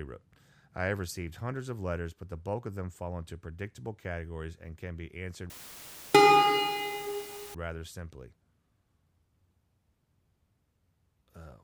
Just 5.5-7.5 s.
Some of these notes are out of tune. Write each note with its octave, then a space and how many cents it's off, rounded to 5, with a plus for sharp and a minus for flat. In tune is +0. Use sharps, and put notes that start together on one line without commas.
G#4 -25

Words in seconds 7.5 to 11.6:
rather simply. Uh,